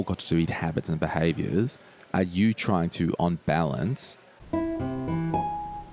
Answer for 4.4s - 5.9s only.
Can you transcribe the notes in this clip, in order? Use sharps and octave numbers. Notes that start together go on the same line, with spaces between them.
E4
C3
E3
G#5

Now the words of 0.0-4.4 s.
got to do with habits and behaviors. Are you trying to, on balance,